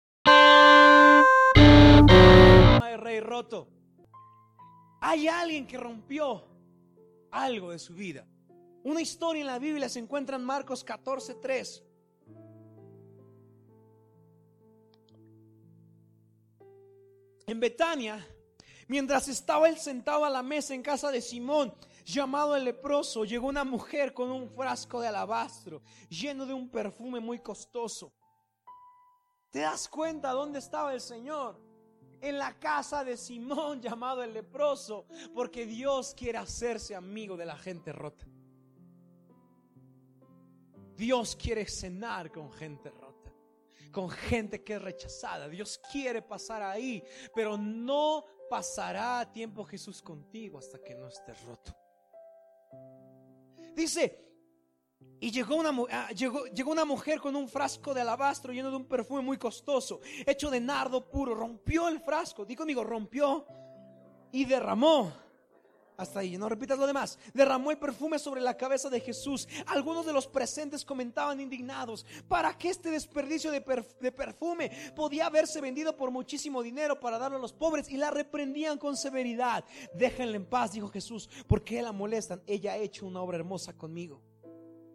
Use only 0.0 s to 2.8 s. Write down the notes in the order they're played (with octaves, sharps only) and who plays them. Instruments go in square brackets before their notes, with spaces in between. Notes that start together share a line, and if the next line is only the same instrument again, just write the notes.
[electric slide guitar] D4 [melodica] C5
[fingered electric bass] D1 G#2 [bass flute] D4 [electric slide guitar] G#4 A4 D5
[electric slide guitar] A#2 D4 C5 [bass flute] F#3 [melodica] A#5